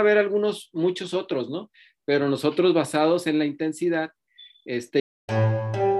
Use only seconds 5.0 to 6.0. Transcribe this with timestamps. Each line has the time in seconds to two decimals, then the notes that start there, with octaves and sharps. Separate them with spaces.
5.29 A2
5.74 G3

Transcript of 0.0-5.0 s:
haber algunos, muchos otros, ¿no? Pero nosotros basados en la intensidad este,